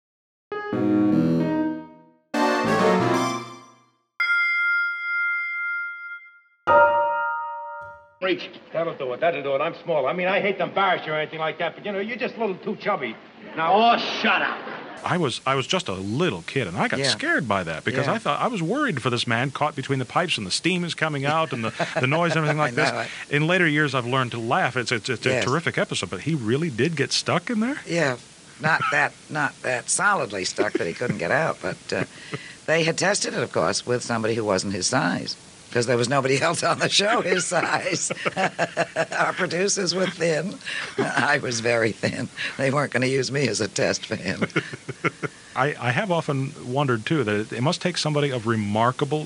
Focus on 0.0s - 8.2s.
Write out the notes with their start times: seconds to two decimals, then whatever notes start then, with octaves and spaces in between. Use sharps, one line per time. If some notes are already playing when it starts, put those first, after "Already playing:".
0.52 G#4
0.72 G#2 B2
1.12 E2
1.40 D#4
2.34 A#3 D4 F#4 C5 D#5 A5
2.64 A1 A3 G4 C#5
2.78 F#3 A#3 F4 A4 D#5
3.00 B2 A#3 C4 E4 F4
3.14 C6 D6
4.20 F6 C7
6.67 D5 A#5 D#6 F6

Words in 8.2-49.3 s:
reach it. That'll do it. That'll do it. I'm small. I mean, I hate to embarrass you or anything like that, but you know, you're just a little too chubby. Now. Oh, shut up. I was I was just a little kid, and I got Yeah. scared by that because Yeah. I thought I was worried for this man caught between the pipes and the steam is coming out and the, the noise and everything like I know this. In later years, I've learned to laugh. It's it's, it's Yes. a terrific episode, but he really did get stuck in there. Yeah, not that not that solidly stuck that he couldn't get out, but uh, they had tested it, of course, with somebody who wasn't his size. Because there was nobody else on the show his size. Our producers were thin. I was very thin. They weren't going to use me as a test fan. I, I have often wondered too that it, it must take somebody of remarkable